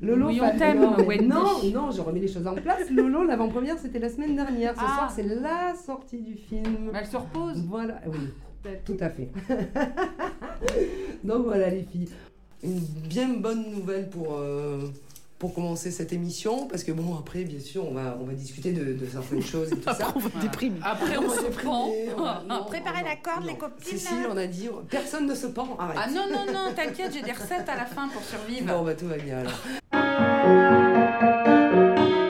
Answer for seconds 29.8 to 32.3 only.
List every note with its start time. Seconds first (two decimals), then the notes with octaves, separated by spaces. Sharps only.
29.92 C#4 D#4
30.18 A#2
30.43 F#3
30.69 A#2
30.95 A#3
31.20 A#3
31.45 A#3 D4
31.70 F#3 D#4
31.97 D#4
32.10 E4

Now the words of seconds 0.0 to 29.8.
Lolo, Oui, on t'aime, Wendy. Non, non, je remets les choses en place. Lolo, l'avant-première, c'était la semaine dernière. Ce Ah. soir, c'est la sortie du film. Mais elle se repose. Voilà, oui, tout à fait. Donc voilà, les filles. Une bien bonne nouvelle pour, euh, pour commencer cette émission. Parce que bon, après, bien sûr, on va, on va discuter de, de certaines choses et tout ça. on va Voilà. déprimer. Après on se prend. on va- non, Préparez non, la corde, non. les copines. Cécile, là. on a dit, personne ne se pend, arrête. Ah non, non, non, t'inquiète, j'ai des recettes à la fin pour survivre. Bon, bah tout va bien alors.